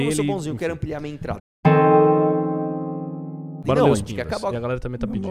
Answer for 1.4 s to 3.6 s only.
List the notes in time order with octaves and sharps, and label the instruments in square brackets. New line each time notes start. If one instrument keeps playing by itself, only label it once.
[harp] D#3 F3 C4 C#4 A4 D#5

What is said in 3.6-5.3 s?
Bora e não, a os gente quer pimbas. acabar. E a galera também tá Vamos pedindo.